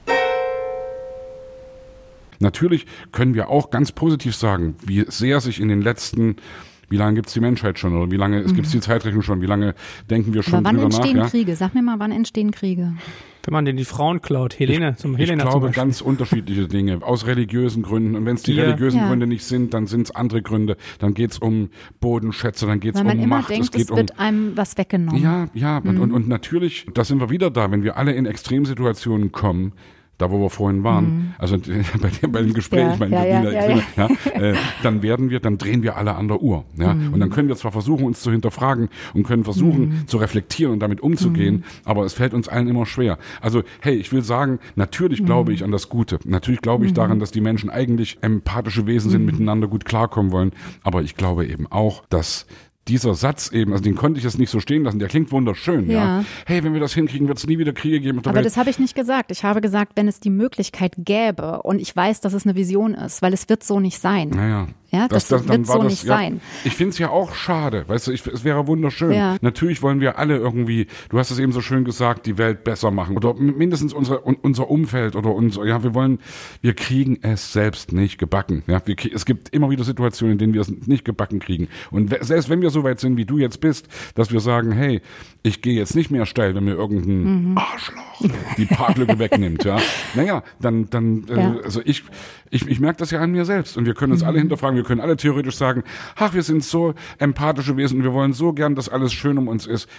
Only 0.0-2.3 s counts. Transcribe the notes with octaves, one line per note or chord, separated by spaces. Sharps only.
A4 A#4 C5 F#5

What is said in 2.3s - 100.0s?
Natürlich können wir auch ganz positiv sagen, wie sehr sich in den letzten wie lange gibt es die Menschheit schon oder wie lange mhm. gibt es die Zeitrechnung schon? Wie lange denken wir schon Aber wann drüber entstehen nach? Kriege? Sag mir mal, wann entstehen Kriege? Wenn man denn die Frauen klaut, Helene ich, zum Helene Ich glaube ganz unterschiedliche Dinge, aus religiösen Gründen. Und wenn es die Hier. religiösen ja. Gründe nicht sind, dann sind es andere Gründe. Dann geht es um Bodenschätze, dann geht es um man immer Macht. Denkt, es, geht es wird um, einem was weggenommen. Ja, ja. Mhm. Und, und, und natürlich, da sind wir wieder da, wenn wir alle in Extremsituationen kommen, da wo wir vorhin waren, mhm. also bei, dem, bei dem Gespräch, ja, ich meine, ja, ja, ja, äh, dann werden wir, dann drehen wir alle an der Uhr. Ja? Mhm. Und dann können wir zwar versuchen, uns zu hinterfragen und können versuchen, mhm. zu reflektieren und damit umzugehen, mhm. aber es fällt uns allen immer schwer. Also, hey, ich will sagen, natürlich glaube mhm. ich an das Gute. Natürlich glaube ich mhm. daran, dass die Menschen eigentlich empathische Wesen sind, miteinander gut klarkommen wollen. Aber ich glaube eben auch, dass dieser Satz eben, also den konnte ich jetzt nicht so stehen lassen, der klingt wunderschön, ja. ja. Hey, wenn wir das hinkriegen, wird es nie wieder Kriege geben. Aber Welt. das habe ich nicht gesagt. Ich habe gesagt, wenn es die Möglichkeit gäbe und ich weiß, dass es eine Vision ist, weil es wird so nicht sein. Naja. Ja, das, das, das wird so das, nicht ja, sein. Ich finde es ja auch schade, weißt du, ich, es wäre wunderschön. Ja. Natürlich wollen wir alle irgendwie, du hast es eben so schön gesagt, die Welt besser machen oder mindestens unsere, unser Umfeld oder unser, ja, wir wollen, wir kriegen es selbst nicht gebacken. Ja, wir, es gibt immer wieder Situationen, in denen wir es nicht gebacken kriegen. Und selbst wenn wir so weit sind, wie du jetzt bist, dass wir sagen, hey, ich gehe jetzt nicht mehr steil, wenn mir irgendein mhm. Arschloch die Parklücke wegnimmt, ja. Naja, dann, dann, äh, ja. Also ich, ich, ich merke das ja an mir selbst und wir können uns mhm. alle hinterfragen, wir können alle theoretisch sagen, ach, wir sind so empathische Wesen und wir wollen so gern, dass alles schön um uns ist.